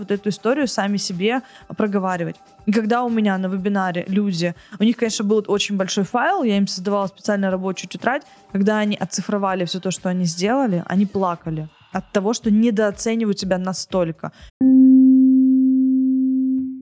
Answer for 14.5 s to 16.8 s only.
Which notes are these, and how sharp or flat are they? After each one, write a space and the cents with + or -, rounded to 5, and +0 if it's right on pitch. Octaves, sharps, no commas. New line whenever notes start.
C4 +0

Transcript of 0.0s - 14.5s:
вот эту историю сами себе проговаривать. И когда у меня на вебинаре люди, у них, конечно, был очень большой файл, я им создавала специально рабочую тетрадь, когда они оцифровали все то, что они сделали, они плакали от того, что недооценивают тебя настолько.